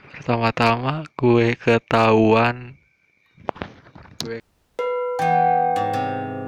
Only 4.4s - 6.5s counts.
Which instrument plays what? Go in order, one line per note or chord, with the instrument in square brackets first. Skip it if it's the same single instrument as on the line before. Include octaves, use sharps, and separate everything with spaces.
[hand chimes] B4
[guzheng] E3 B3 [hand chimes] G5
[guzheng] G#2
C3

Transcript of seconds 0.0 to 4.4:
pertama-tama gue ketahuan gue